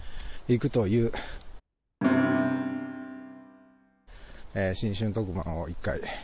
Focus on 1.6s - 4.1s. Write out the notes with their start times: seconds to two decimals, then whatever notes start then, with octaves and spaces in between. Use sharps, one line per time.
2.01 G2 C3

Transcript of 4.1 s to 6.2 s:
えー、新春特番を一回